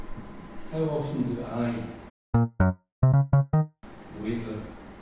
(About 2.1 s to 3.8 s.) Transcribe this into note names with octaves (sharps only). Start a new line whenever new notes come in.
A#2
F#2
C3
C#3
C#3
D#3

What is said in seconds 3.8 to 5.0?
waver